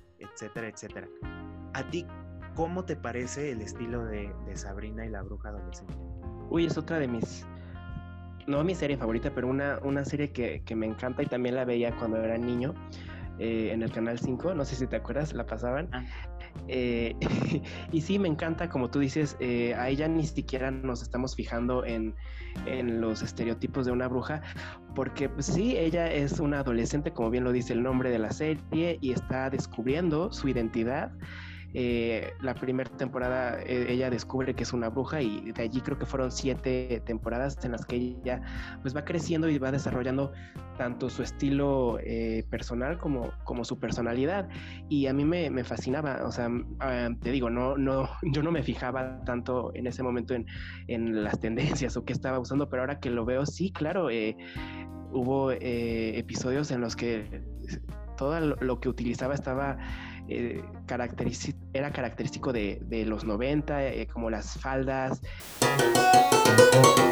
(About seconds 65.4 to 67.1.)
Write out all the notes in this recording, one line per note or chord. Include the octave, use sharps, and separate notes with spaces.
C#3
A#2
F#4
C#4
A4
A2
B4
C3
C#5
F2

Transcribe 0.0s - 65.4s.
etcétera, etcétera. ¿A ti cómo te parece el estilo de, de Sabrina y la bruja adolescente? Uy, es otra de mis no mi serie favorita, pero una, una serie que, que, me encanta y también la veía cuando era niño eh, en el Canal 5, no sé si te acuerdas, la pasaban. Ah. Eh, y sí, me encanta, como tú dices, eh, a ella ni siquiera nos estamos fijando en, en, los estereotipos de una bruja, porque pues, sí, ella es una adolescente, como bien lo dice el nombre de la serie, y está descubriendo su identidad. Eh, la primera temporada eh, ella descubre que es una bruja y de allí creo que fueron siete temporadas en las que ella pues va creciendo y va desarrollando tanto su estilo eh, personal como, como su personalidad. Y a mí me, fascinaba, o sea, ah, te digo, no, no, yo no me fijaba tanto en ese momento en, en las tendencias o qué estaba usando, pero ahora que lo veo, sí, claro, hubo episodios en los que todo lo que utilizaba estaba eh, era característico de, los 90, eh, como las faldas,